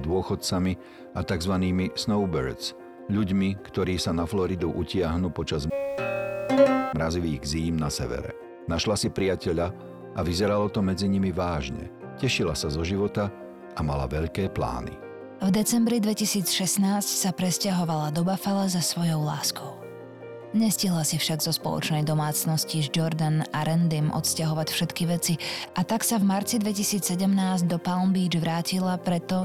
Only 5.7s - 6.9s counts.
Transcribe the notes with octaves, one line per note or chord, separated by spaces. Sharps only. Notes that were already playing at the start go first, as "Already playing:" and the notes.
Already playing: C#4
A#2 G3
C4
C#4
C4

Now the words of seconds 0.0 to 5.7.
dôchodcami a tzv. snowbirds, ľuďmi, ktorí sa na Floridu utiahnu počas